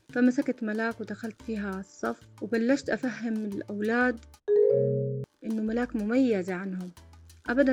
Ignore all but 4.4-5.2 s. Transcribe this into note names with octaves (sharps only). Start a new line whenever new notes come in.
G#4
A#4
C5
C3 G3 A#3 C#5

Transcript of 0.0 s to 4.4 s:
فمسكت ملاك ودخلت فيها على الصف وبلشت أفهم الأولاد